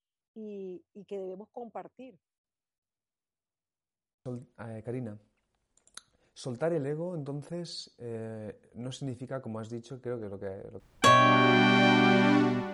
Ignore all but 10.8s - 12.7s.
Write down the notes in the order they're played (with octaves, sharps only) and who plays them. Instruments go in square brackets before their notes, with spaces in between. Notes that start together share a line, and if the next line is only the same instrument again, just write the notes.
[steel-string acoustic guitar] B2 E5 [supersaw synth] G3 D4 F#4 [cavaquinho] C#5 [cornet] G5